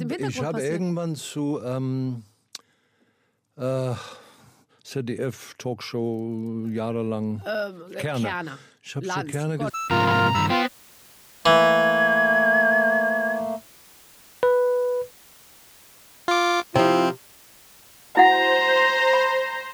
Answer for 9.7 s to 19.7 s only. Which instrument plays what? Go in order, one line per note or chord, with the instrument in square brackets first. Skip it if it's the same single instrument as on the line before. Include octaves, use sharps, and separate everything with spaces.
[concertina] E6
[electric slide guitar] G#2 C3 F3 [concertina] F4 A#4 [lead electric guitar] A#5
[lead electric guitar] C#3 A#5
[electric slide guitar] G2 D#3 [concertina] B5 E6
[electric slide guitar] B3 [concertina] F4 [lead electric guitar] C5 G5
[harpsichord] E3 [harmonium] A3 A#3 [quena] G#6
[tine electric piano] B4
[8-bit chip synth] F4 D6
[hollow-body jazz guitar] C3 F3 [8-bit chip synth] C4 [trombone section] E4 F4
[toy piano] E4 F#4 F#5 [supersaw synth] C5 [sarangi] A#5
[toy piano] B5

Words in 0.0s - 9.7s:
im Hintergrund ich habe passiert? irgendwann zu ähm, äh, ZDF Talkshow jahrelang Kerner. Kerner. Ich habe zu Kerner Gottschalk.